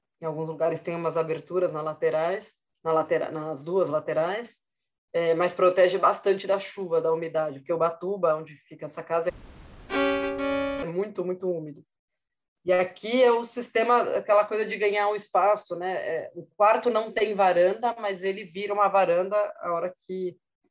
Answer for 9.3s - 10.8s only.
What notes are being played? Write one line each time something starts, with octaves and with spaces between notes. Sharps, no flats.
C#4 G4
C#4 D5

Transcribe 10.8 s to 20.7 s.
é muito, muito úmido. E aqui é o sistema, aquela coisa de ganhar um espaço, né? É, o quarto não tem varanda, mas ele vira uma varanda a hora que